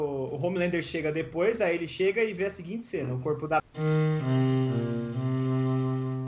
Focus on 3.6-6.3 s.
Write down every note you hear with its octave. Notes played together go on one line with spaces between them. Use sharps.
D#3
C3
A#2
C3